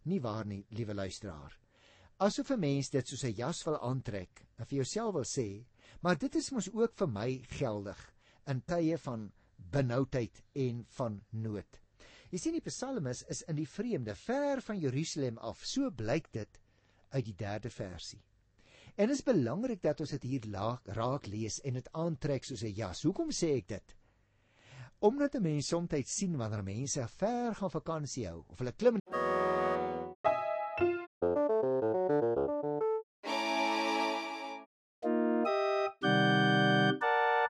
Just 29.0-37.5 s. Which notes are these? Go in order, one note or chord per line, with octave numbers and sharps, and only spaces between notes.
E2 F#3 A#3 B3 C#5 D#5
D#5 E5 G#5
F4 E7
F2
D4
A3
C3
A2
F#3
D3
A#2
C#2
D4
D3
A4
A3 C#4 E4 G#5 A#5 D6
A#3 D#4 F4
G4 D#5 E5 D#6
C3 D#3 G3 D5 F#5 G6
A#4 D5 F#5 A5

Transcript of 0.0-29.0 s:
Nie waar nie, liewe luisteraar? Asof 'n mens dit soos 'n jas wil aantrek en vir jouself wil sê, maar dit is mos ook vir my geldig in tye van benoudheid en van nood. Jy sien die psalmis is in die vreemde, ver van Jerusalem af. So blyk dit uit die 3de versie. En dit is belangrik dat ons dit hier laag raak lees en dit aantrek soos 'n jas. Hoekom sê ek dit? Omdat 'n mens soms sien wanneer mense ver gaan vakansie hou of hulle klim in